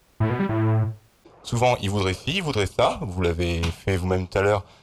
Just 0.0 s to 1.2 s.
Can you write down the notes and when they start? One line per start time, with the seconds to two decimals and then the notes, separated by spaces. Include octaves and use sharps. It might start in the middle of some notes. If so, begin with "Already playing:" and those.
0.20 A2
0.30 B2
0.40 G3
0.49 A2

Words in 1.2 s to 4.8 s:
souvent, ils voudraient ci, ils voudraient ça. Vous l'avez fait vous-même tout à l'heure,